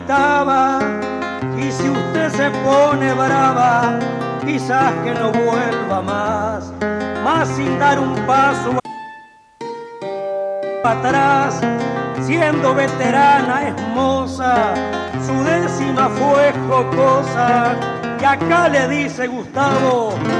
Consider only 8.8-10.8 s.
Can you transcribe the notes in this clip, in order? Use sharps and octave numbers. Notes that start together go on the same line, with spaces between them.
A5
A#4
G3
G4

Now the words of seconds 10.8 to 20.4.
atrás, siendo veterana hermosa, su décima fue jocosa. Y acá le dice Gustavo